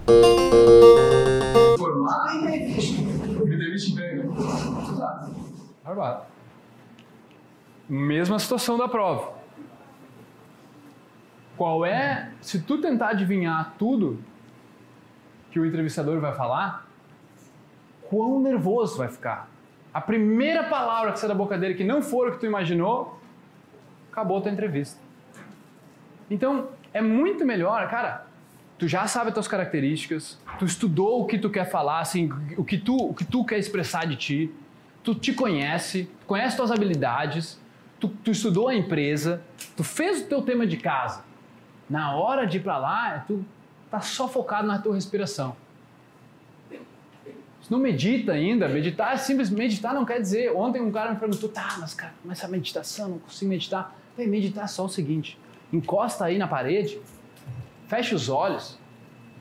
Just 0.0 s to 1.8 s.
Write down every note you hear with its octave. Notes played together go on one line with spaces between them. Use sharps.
A#2
F4
C4
A#2
A#2
A#3
C3
C3
C3
C3
A#3